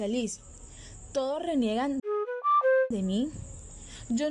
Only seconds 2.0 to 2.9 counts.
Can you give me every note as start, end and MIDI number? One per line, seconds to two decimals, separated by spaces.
2.04 2.26 68
2.26 2.42 71
2.43 2.61 86
2.62 2.82 72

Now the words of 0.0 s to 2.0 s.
Alice. Todos reniegan